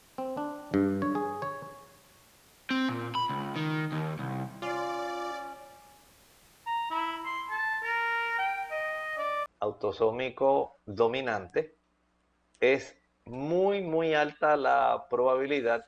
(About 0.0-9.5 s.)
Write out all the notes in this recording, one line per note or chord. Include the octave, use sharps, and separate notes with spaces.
C4
D4
G2
C#5
G#4
C#5
C4
A#2
B5
C#2
D#3
D#2
C2
C#4 F4 D5
A#5
E4
C6
A5
A#4
G5
D#5
D5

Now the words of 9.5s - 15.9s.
autosómico dominante, es muy, muy alta la probabilidad